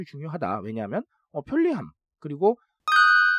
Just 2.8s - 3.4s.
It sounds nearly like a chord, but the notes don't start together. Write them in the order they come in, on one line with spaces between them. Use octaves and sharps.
D#6 G6 F#6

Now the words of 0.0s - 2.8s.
중요하다. 왜냐하면 어, 편리함 그리고